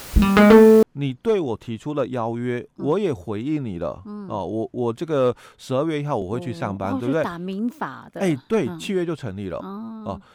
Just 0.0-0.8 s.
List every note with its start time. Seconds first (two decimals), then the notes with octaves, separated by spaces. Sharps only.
0.16 G#3
0.22 G3
0.37 G#3
0.50 A3